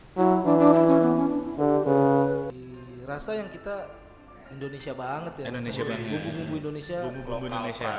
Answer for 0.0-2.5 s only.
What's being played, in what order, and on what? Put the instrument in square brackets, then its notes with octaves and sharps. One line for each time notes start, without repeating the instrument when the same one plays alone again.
[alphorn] F#3 [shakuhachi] E4
[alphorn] E3 [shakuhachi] D4
[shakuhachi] D4
E4
C#4
B3
C#4
D4
E4
[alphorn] D3 [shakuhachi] B4
[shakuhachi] G4
[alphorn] C#3 [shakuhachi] B4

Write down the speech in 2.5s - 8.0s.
rasa yang kita Indonesia banget ya. Indonesia banget. Bumbu-bumbu Indonesia. Bumbu-bumbu Indonesia.